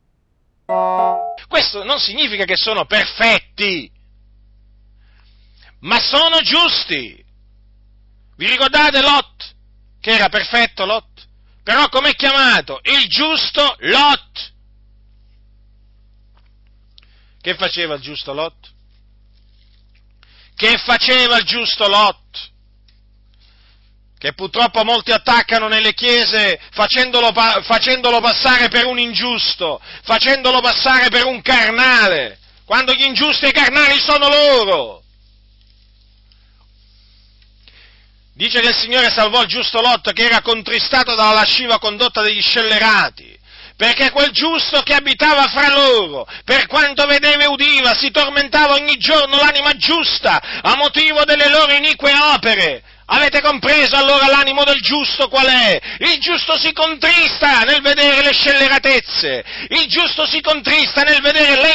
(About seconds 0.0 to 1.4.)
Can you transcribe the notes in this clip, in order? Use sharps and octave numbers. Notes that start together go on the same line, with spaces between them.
F#3 E5
A4 F5 G5